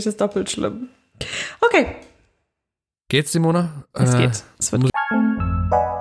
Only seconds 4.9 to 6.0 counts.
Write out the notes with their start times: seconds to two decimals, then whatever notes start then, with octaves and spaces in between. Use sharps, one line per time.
4.94 G#5 A5 C#6 F6 G#6
5.11 A3 C4
5.37 G#1 F2 E6
5.72 B4 D5 D#5 F#5 G#5 B5